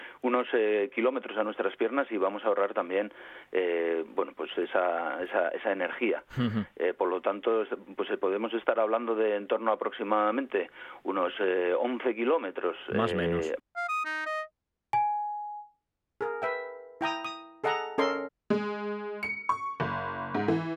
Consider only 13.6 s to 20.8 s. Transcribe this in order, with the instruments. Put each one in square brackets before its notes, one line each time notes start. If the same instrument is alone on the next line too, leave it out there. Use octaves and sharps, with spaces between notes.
[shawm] F5
D#6
D#4
D#5
[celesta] G#5
[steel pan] G#4 A#4
B4 E5 G5
E4 G5 A#5 D#6
D#6
G#4 A4 D#5 F#5 A5 A#5
C#4 A4 A#4 D#5 C6
[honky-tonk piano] G#3
C#7
C#6
F#1
G#2
E3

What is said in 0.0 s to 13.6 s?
unos eh, kilómetros a nuestras piernas y vamos a ahorrar también eh, bueno pues esa, esa, esa energía. Eh, por lo tanto pues podemos estar hablando de en torno a aproximadamente unos 11 kilómetros Más menos.